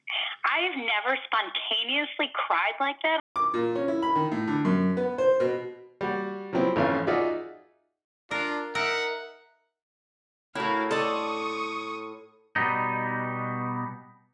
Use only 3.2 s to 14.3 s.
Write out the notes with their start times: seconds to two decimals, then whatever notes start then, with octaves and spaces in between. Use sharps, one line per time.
3.36 D6
3.54 A#2
3.75 C#4
3.88 E4
4.02 B5
4.15 D#3
4.32 A2
4.48 D3
4.65 F#2
4.97 B3
5.18 C5
5.40 B2
6.01 G3 F#4
6.53 F3 F#3 B3 C4 E4
6.76 G#1 F2 E3 C#4 F5
7.07 D#4 F4 F#4 G#4 D5 E5
8.31 D4 F4 A#4
8.75 D#4 A#4 E5 F#5
10.55 A2 E4 F#4 A#4 F5
10.91 A4 D5 C6 C#6 D#6
12.56 B2 G3 B3 D#4